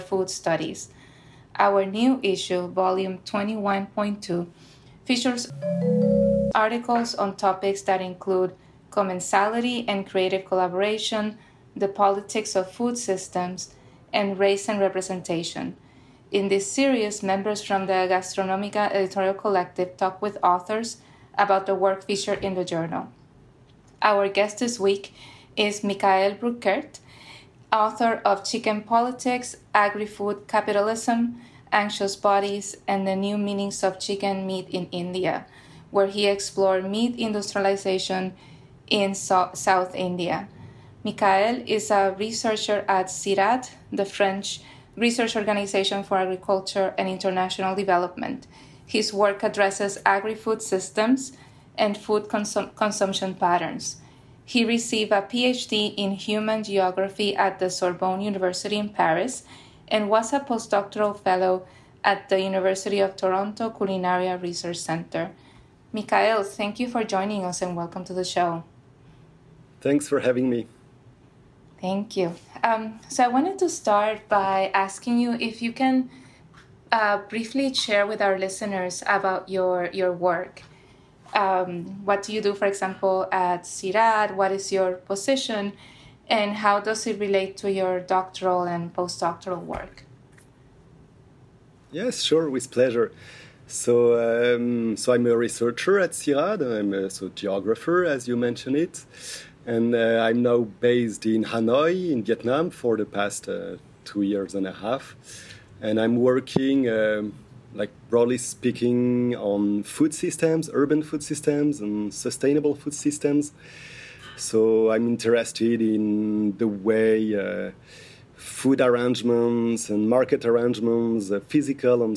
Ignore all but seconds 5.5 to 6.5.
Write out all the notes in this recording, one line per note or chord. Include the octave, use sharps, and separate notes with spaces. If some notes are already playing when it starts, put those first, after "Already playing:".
Already playing: C#3
F3 D5
G#3 B4
D2 C#5
C#3